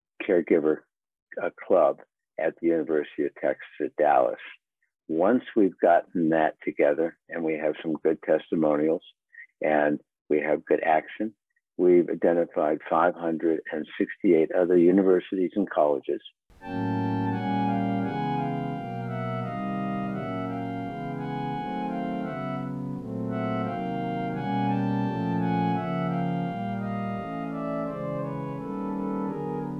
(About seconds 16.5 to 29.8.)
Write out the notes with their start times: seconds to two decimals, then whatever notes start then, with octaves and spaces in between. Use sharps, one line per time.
16.62 A2 F#3 A#3 C#4 G5 A5
17.32 A#2 G3 A#3 C#4 F#5 G#5
17.67 F5 G5
18.03 C#3 E3 G#3 B3 F#5 G#5
18.38 F5 G5
18.73 B2 F#3 A#3
19.08 E5 F#5
19.43 C3 D#3 G3 D#5 F5
20.13 A#2 F#3 A#3 C#4 E5 F#5
20.49 F5 G5
20.83 C#3 E3 G#3 B3
21.18 F#5 G#5
21.54 D#3 F#3 A3 C4
21.89 F5 G5
22.24 C#3 F#3 B3 E5 F#5
22.95 A#2 F#3 A3 C4
23.30 E5 F#5
23.64 C3 D#3 F#3 A#3 F5 G5
24.35 B2 G3 A#3 C#4 F#5 G#5
24.70 G5 A5
25.05 A#2 F3 A3 C#4
25.40 F#5 G#5
25.75 C#3 F3 A#3 C#4 E5 F#5
26.10 F5 G5
26.45 A#2 G3 A#3
26.80 D#5 F5
27.16 E3 A3 C#4
27.51 D5 E5
27.86 C#3 E3 G#3 C5 D5
28.21 B4 C#5
28.56 D#3 G3 A#3 C#4 A4 B4
28.92 A4 B4
29.27 D3 F#3 B3 G#4 A#4